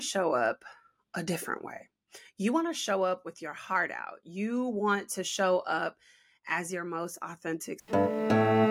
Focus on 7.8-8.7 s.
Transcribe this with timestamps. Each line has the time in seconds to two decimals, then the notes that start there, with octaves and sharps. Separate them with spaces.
7.93 G2 A3
8.30 A2